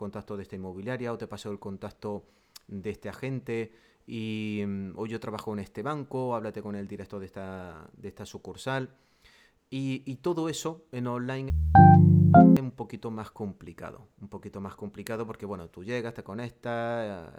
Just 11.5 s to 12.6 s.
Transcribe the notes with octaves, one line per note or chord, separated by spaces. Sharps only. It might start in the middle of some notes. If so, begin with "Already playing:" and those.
Already playing: D#2
G2 D3 F3 G5
F3 G#3 C4 F5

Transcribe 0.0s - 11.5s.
contacto de esta inmobiliaria, o te paso el contacto de este agente, y, mm, o yo trabajo en este banco, háblate con el director de esta, de esta sucursal. Y, todo eso en online